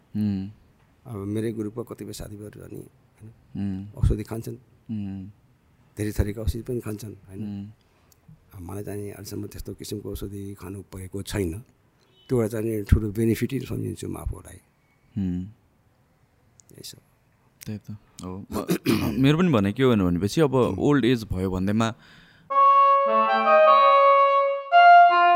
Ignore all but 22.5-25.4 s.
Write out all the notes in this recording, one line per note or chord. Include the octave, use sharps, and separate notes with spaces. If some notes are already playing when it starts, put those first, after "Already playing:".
C#5
A3
G5
D#5
C#5
F5
F4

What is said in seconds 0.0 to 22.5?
उम्, अब मेरै ग्रुपको कतिपय साथीभाइहरू अनि होइन? औषधि खान्छन्। धेरै थरीका औषधि पनि खान्छन् होइन? मलाई चाहिँ अहिलेसम्म त्यस्तो किसिमको औषधि खानु परेको छैन। त्यो एउटा चाहिँ ठुलो बेनिफिटै सम्झिन्छु म आफूलाई सब। त्यही त। म- मेरो पनि भने के हो भनेपछि अब ओल्ड एज भयो भन्दैमा